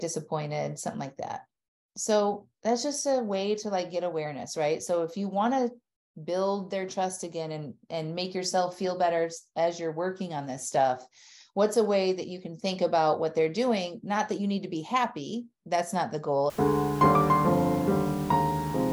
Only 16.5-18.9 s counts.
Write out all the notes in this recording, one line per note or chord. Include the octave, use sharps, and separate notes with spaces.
D2 D3 G#3
D#2 D3 G3 D4 C6
D6
C6
G1 F2 D3 F3
D#2 D3 G3
D#2 D3 G#3 A#5
C3 F3 G#3 D#4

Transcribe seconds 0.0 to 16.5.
Disappointed, something like that. So that's just a way to like get awareness, right? So if you want to build their trust again and and make yourself feel better as you're working on this stuff, what's a way that you can think about what they're doing? Not that you need to be happy, that's not the goal.